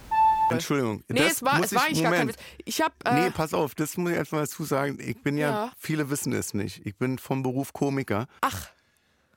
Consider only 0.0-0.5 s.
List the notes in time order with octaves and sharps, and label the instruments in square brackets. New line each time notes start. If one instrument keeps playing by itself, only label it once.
[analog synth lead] A5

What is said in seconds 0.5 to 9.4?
Entschuldigung. Nee, Das es war, es war ich- gar kein. Witz. Ich hab, äh, Nee, pass auf, das muss ich erstmal dazu sagen. Ich bin ja, Ja. viele wissen es nicht. Ich bin vom Beruf Komiker. ach,